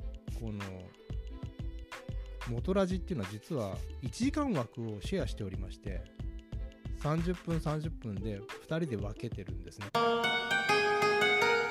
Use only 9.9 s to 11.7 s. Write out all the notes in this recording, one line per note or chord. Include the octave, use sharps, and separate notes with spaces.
A#3
F#5
G5
G#4
G#4
F#5
A#4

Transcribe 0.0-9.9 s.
この 元ラジっていうのは実は1時間枠をシェアしておりまして 30分30分で2人で分けてるんですね。